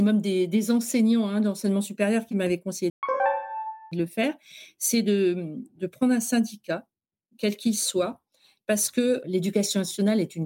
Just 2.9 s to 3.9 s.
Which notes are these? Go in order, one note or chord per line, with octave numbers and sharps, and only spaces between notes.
C#6
C5
C#5
G5
A5